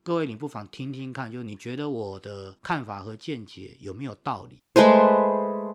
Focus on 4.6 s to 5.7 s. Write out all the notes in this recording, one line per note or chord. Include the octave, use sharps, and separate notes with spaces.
G#3 A3 B4 C5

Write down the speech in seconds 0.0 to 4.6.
各位，你不妨听听看，就你觉得我的看法和见解有没有道理？